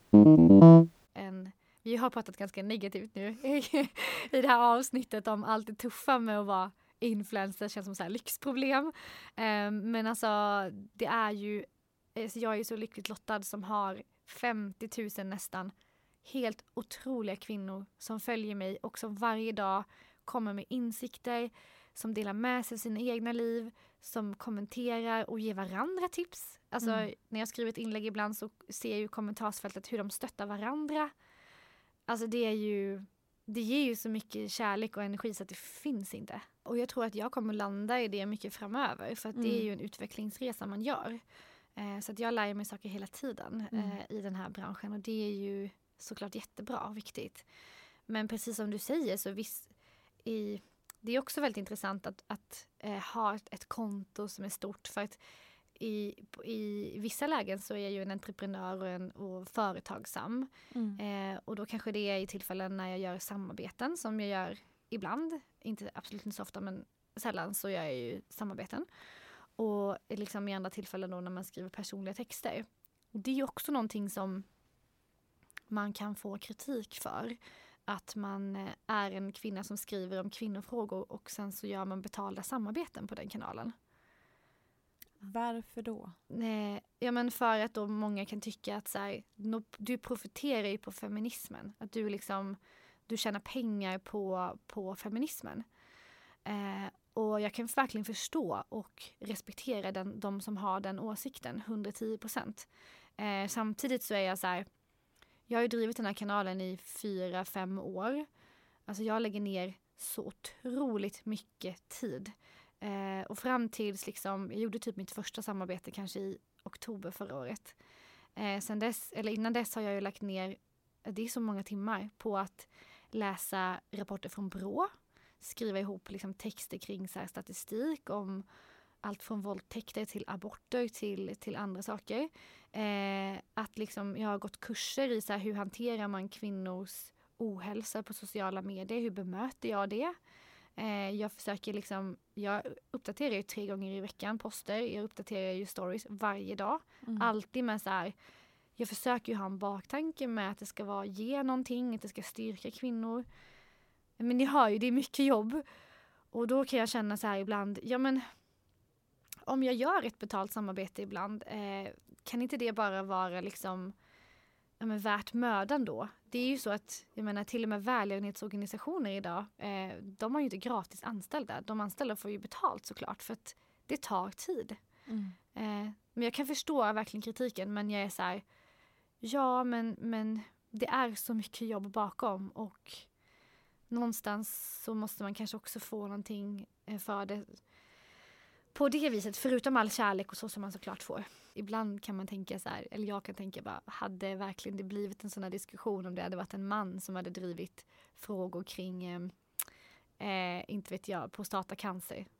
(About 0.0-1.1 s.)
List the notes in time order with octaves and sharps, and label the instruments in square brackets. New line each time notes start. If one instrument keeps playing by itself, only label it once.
[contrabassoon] G#2
D#3
E2
G2
E3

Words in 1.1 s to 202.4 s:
än vi har pratat ganska negativt nu i det här avsnittet om allt det tuffa med att vara influencer känns som så lyxproblem. Um, men alltså det är ju, alltså jag är så lyckligt lottad som har 50 000 nästan helt otroliga kvinnor som följer mig och som varje dag kommer med insikter, som delar med sig av sina egna liv, som kommenterar och ger varandra tips. Alltså mm. när jag skriver ett inlägg ibland så ser jag ju kommentarsfältet hur de stöttar varandra. alltså det är ju, det ger ju så mycket kärlek och energi så att det finns inte. Och jag tror att jag kommer landa i det mycket framöver för att det är ju en utvecklingsresa man gör. Eh, så att jag lär mig saker hela tiden eh, i den här branschen och det är ju såklart jättebra och viktigt. Men precis som du säger så visst, i, det är också väldigt intressant att, att eh, ha ett, ett konto som är stort för att i, i vissa lägen så är jag ju en entreprenör och, en, och företagsam. Eh, och då kanske det är i tillfällen när jag gör samarbeten som jag gör ibland. Inte, absolut inte så ofta men sällan så gör jag ju samarbeten. Och liksom i andra tillfällen då när man skriver personliga texter. Och det är ju också någonting som man kan få kritik för. Att man eh, är en kvinna som skriver om kvinnofrågor och sen så gör man betalda samarbeten på den kanalen. Varför då? Nej, ja men för att då många kan tycka att så här, du profiterar ju på feminismen. Att du liksom, du tjänar pengar på, på feminismen. Eh, och jag kan verkligen förstå och respektera den, de som har den åsikten, 110 procent. Eh, samtidigt så är jag så här, jag har ju drivit den här kanalen i fyra, fem år. Alltså jag lägger ner så otroligt mycket tid. Eh, och fram tills liksom, jag gjorde typ mitt första samarbete kanske i oktober förra året. Eh, sen dess, eller innan dess har jag ju lagt ner, det är så många timmar, på att läsa rapporter från Brå. Skriva ihop liksom, texter kring så statistik om allt från våldtäkter till aborter till, till andra saker. Eh, att liksom, jag har gått kurser i så här, hur hanterar man kvinnors ohälsa på sociala medier, hur bemöter jag det? Eh, jag försöker liksom, jag uppdaterar ju tre gånger i veckan poster, jag uppdaterar ju stories varje dag. Alltid med så här, jag försöker ju ha en baktanke med att det ska vara ge någonting, att det ska styrka kvinnor. Men ni hör ju, det är mycket jobb. Och då kan jag känna så här ibland, ja men om jag gör ett betalt samarbete ibland, eh, kan inte det bara vara liksom ja, men värt mödan då? Det är ju så att, jag menar till och med välgörenhetsorganisationer idag, eh, de har ju inte gratis anställda. De anställda får ju betalt såklart för att det tar tid. Eh, men jag kan förstå verkligen kritiken men jag är så här, ja men, men det är så mycket jobb bakom och någonstans så måste man kanske också få någonting eh, för det på det viset, förutom all kärlek och så som man såklart får. Ibland kan man tänka så här, eller jag kan tänka bara, hade verkligen det blivit en sån här diskussion om det hade varit en man som hade drivit frågor kring, eh, eh, inte vet jag, prostatacancer.